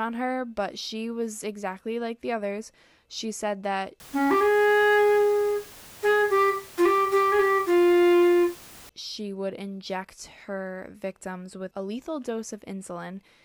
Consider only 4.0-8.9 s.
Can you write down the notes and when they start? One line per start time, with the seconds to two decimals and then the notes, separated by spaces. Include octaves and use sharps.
4.14 C#4
4.31 G4
4.41 G#4
6.03 G#4
6.30 G4
6.78 F4
6.85 G4
7.12 G4
7.32 G#4
7.39 G4
7.67 F4